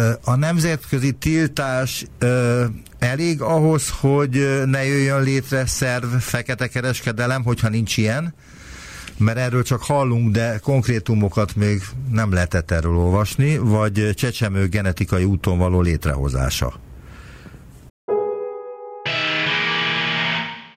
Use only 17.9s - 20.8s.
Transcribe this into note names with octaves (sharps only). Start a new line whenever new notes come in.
G4 G#4 B4
D#3 E5
E3 A#3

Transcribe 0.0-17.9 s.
a nemzetközi tiltás elég ahhoz, hogy ne jöjjön létre szerv fekete kereskedelem, hogyha nincs ilyen? mert erről csak hallunk, de konkrétumokat még nem lehetett erről olvasni, vagy csecsemő genetikai úton való létrehozása.